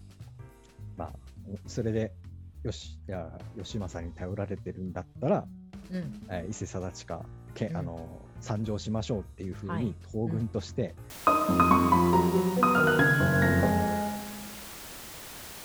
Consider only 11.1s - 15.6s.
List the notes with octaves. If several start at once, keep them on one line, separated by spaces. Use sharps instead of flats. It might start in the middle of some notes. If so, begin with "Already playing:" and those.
D#4 D#6
F2
D#6
F2 C#6
F3 B5
F#3 A#5
F#3
B3
D#6
D#3 F6
F#6
C#3 G#6
F#1
F2 A#6
G#3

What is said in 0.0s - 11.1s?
まあ、それで、よし、いや、義政に頼られてるんだったら、うん。うんえー伊勢貞親け、うん。あの参上しましょうっていうふうはい。に東軍として